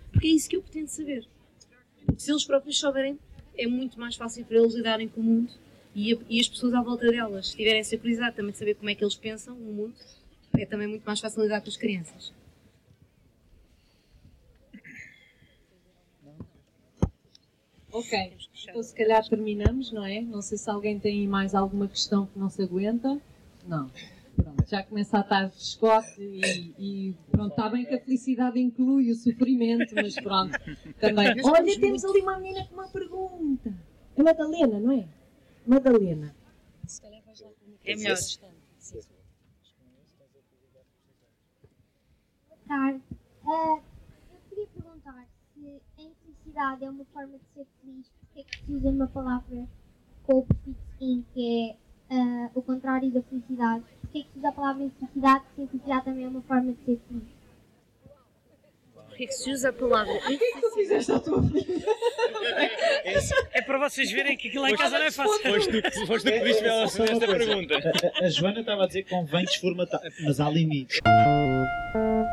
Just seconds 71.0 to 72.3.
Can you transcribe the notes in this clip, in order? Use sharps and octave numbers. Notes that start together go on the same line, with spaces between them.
A2 F5
D3
C3
A3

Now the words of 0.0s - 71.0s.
Porque é isso que eu pretendo saber. Porque se eles próprios souberem, é muito mais fácil para eles lidarem com o mundo e, a- e as pessoas à volta delas, se tiverem essa curiosidade também de saber como é que eles pensam o mundo, é também muito mais fácil lidar com as crianças. Ok, então se calhar terminamos, não é? Não sei se alguém tem mais alguma questão que não se aguenta. Não. Pronto, já começa a estar de escote e, e pronto, está bem que a felicidade inclui o sofrimento, mas pronto, também. Olha, temos ali uma menina com uma pergunta. A Madalena, não é? Madalena. É melhor. tarde. Ah, eu queria perguntar se a infelicidade é uma forma de ser feliz, porque é que se usa uma palavra com o prefixo in, que é ah, o contrário da felicidade? Porque é que se usa a palavra infelicidade, se a infelicidade também é uma forma de ser feliz? Porquê que se usa a palavra É para vocês verem que aquilo lá em casa não é fácil. Foste tu que foste tu que pediste para ela esta coisa. pergunta. A, a Joana estava a dizer que convém desformatar, mas há limites.